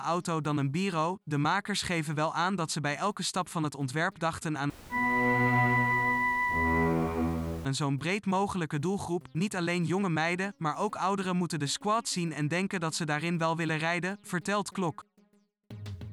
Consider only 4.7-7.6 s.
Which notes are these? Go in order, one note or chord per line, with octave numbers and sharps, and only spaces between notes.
B2 B3 B5
E2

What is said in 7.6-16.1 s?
een zo'n breed mogelijke doelgroep. Niet alleen jonge meiden, maar ook ouderen moeten de squad zien en denken dat ze daarin wel willen rijden, vertelt Klok.